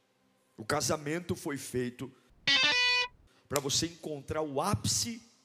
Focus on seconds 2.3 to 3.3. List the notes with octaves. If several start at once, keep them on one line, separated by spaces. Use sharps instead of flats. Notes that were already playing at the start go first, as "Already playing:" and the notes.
C#4
C5
D4
B4